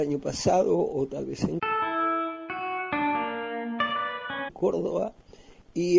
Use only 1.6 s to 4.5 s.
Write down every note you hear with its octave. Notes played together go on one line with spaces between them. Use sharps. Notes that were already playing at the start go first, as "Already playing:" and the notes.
A4
E4
F#4
D4
A#3
D5
B4
C#4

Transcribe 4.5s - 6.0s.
Córdoba, y